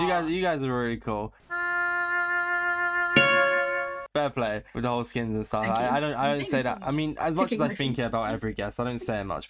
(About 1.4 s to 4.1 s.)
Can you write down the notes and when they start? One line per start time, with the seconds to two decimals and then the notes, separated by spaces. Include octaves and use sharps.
1.51 F4
3.16 C#5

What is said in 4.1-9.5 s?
Fair play with the whole skins and stuff. I, I don't, I don't Thank say so that. I mean, as much as I think it about every guest, I don't say it much.